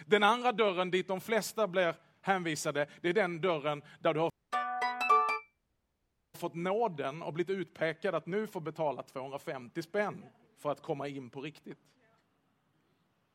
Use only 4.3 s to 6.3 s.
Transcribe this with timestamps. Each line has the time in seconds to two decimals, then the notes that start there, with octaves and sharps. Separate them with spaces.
4.52 B3 D5
4.81 B3 B5
5.01 E6
5.09 A4 D6
5.29 D6